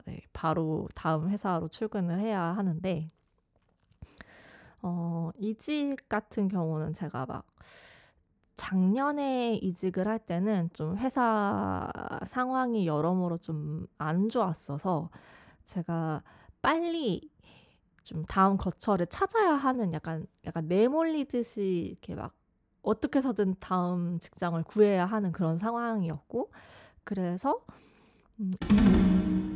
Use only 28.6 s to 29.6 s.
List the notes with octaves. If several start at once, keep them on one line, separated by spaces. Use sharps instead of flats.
F4
G#3
B3
F#3
D#4